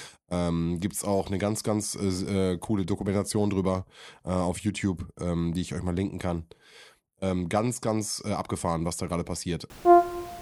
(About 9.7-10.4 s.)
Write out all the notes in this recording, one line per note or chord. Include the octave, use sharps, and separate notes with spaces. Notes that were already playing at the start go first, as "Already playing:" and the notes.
F4